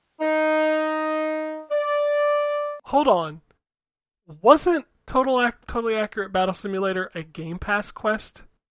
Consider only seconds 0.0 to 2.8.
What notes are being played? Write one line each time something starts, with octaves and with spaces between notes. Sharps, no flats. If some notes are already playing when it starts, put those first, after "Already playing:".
D#4
D5